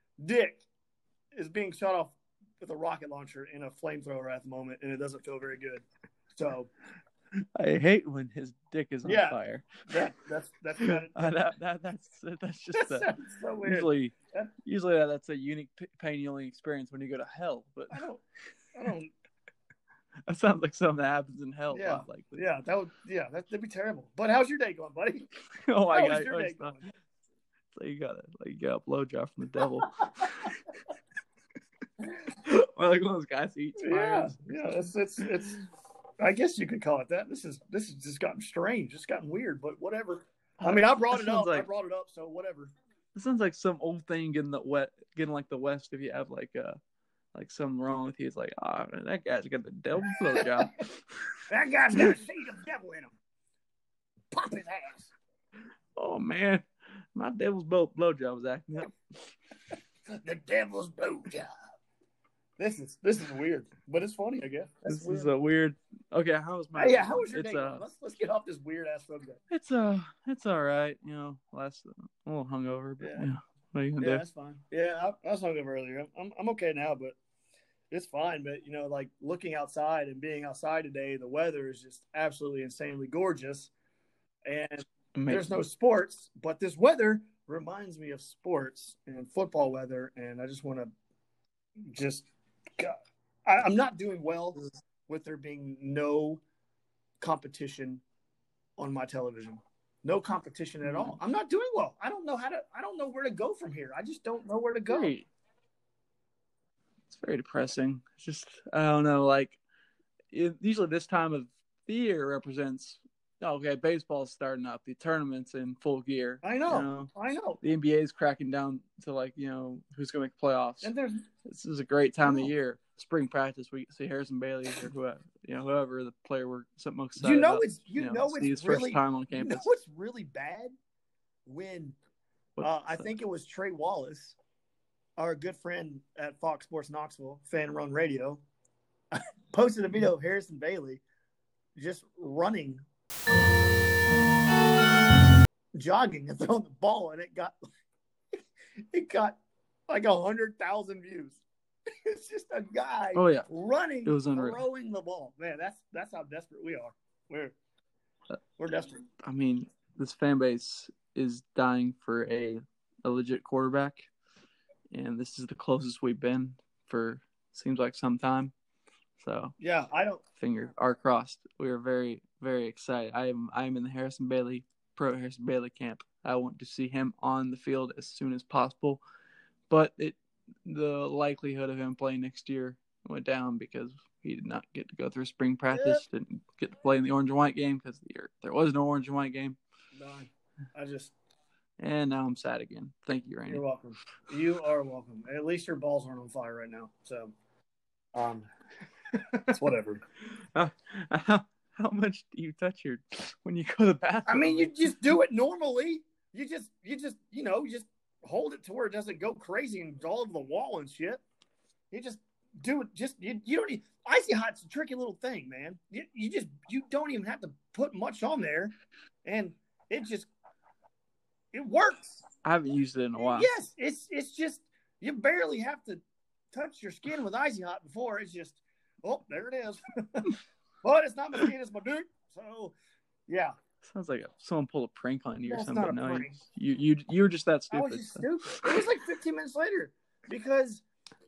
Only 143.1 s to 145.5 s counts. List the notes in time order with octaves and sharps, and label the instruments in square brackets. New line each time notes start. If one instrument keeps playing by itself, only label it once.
[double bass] F2 G#2 [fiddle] A#4 [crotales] A6
[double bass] D#3 A#3
[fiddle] F#4 A4
[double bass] A3 [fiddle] F#5 [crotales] F6
[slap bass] F2 C3 C#4 [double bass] E3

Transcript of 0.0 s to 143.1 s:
dick is being shot off with a rocket launcher in a flamethrower at the moment, and it doesn't feel very good. So I hate when his dick is on Yeah. fire. that that's that's kind of Uh, that, that that's that's just that a, so weird. usually Yeah. usually that, that's a unique pain you only experience when you go to hell. But I don't, I don't. that sounds like something that happens in hell. Yeah. Not like Yeah, that would. Yeah, that, that'd be terrible. But how's your day going, buddy? oh my How god! your oh, day going? So you got a like you got a blowjob from the devil, or like one of those guys who eats Yeah, spiders. yeah. It's it's it's. I guess you could call it that. This is this has just gotten strange. It's gotten weird, but whatever. I mean, I brought it up. sounds I brought it up, so whatever. This sounds like some old thing getting the wet, getting like the West. If you have like uh like something wrong with you, it's like ah, that guy's got the devil blowjob. That guy's got a seed of devil in him. Pop his ass. oh man, my devil's blow blowjob was acting up. The devil's blowjob. This is this is weird, but it's funny, I guess. That's This weird. is a weird. Okay, how was my? Hey, yeah, how was your it's day? uh, going? let's let's get off this weird ass subject. it's uh, it's all right. You know, last a little hungover, but Yeah. yeah. What are you gonna Yeah, do? that's fine. Yeah, I, I was hungover earlier. I'm I'm okay now, but it's fine. But you know, like looking outside and being outside today, the weather is just absolutely insanely gorgeous, and there's no sports, but this weather reminds me of sports and football weather, and I just want to just. I'm not doing well with there being no competition on my television. No competition at all. I'm not doing well. I don't know how to. I don't know where to go from here. I just don't know where to go. Very- It's very depressing. It's just I don't know. Like it, usually this time of the year represents. Okay, baseball's starting up. The tournaments in full gear. I know. you know? I know. The NBA is cracking down to like you know who's going to make playoffs. And there's This is a great time of year. spring practice we see Harrison Bailey or whoever you know whoever the player we're something most excited You know about, it's you, know, see it's his really first time on campus. you know what's really bad when uh, I think it was Trey Wallace, our good friend at Fox Sports Knoxville, Fan Run Radio, posted a video of Harrison Bailey just running,